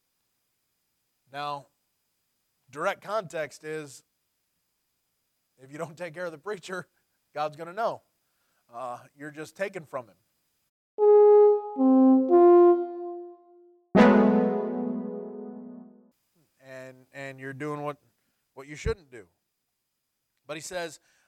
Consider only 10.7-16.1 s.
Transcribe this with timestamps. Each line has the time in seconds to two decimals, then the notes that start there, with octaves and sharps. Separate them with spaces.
11.00 G#4
11.78 C4
12.31 F4
13.95 F#3 G#3 A3 B3